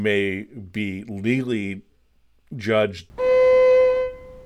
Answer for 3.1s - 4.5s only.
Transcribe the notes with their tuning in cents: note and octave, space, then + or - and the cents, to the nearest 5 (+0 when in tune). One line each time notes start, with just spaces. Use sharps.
C5 -40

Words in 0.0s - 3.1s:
may be legally judge